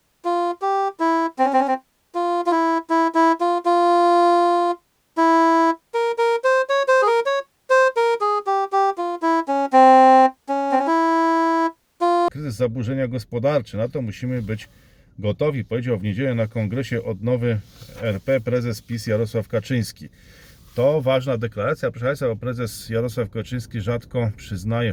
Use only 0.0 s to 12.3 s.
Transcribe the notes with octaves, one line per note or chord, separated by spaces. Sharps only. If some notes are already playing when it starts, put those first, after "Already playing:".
F4
G4
E4
C4
C#4
C4
C#4
C4
F4
F4
E4
E4
E4
F4
F4
E4
A#4
A#4
C5
C#5
C5
G#4
A#4
C#5
C5
A#4
G#4
G4
G4
F4
E4
C#4
C4
C#4
C4
C#4
E4
F4